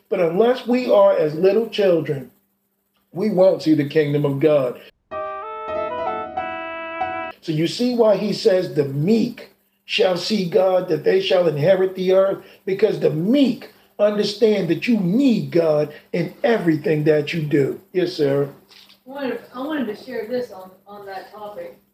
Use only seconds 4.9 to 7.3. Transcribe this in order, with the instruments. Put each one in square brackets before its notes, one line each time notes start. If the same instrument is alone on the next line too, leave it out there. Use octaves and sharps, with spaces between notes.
[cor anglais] G4 [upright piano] D#5
[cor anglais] A4
[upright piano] D#5
[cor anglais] A4 [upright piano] E5
[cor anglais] B4
[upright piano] E5
[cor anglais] A4 [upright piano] F#5
[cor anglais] E4 [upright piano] F#5
[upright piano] F#5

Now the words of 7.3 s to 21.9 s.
So you see why he says the meek shall see God, that they shall inherit the earth, because the meek understand that you need God in everything that you do. Yes, sir. I wanted, I wanted to share this on, on that topic.